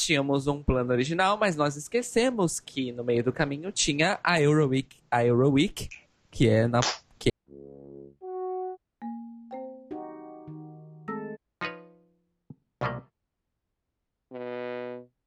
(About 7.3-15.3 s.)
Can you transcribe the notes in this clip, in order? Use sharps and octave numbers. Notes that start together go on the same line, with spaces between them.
C#2
F#4
A#3
C4 C5 G5
D#4 F#4 G4
D#3
G#3 A3 C4 A4 E6 A#6
F3 D#4 F4 B4 C#5
C2 B2 F3 G3 A3 A#3
B2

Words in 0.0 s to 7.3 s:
tínhamos um plano original, mas nós esquecemos que no meio do caminho tinha a Euroweek, a Euroweek, que é na que